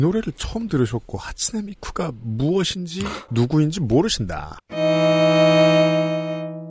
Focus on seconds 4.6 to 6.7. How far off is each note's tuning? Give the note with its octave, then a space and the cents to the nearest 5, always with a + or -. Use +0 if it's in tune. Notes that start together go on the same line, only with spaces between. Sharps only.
E3 +0 D#4 +15 D#5 +0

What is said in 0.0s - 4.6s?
노래를 처음 들으셨고 하츠네 미쿠가 무엇인지 누구인지 모르신다.